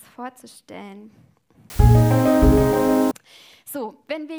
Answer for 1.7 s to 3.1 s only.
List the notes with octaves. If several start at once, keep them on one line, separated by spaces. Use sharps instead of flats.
A#2 G#4
D#4
C4
D#4
C3 G#3
D#4
C4
D#4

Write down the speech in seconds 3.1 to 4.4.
So, wenn wir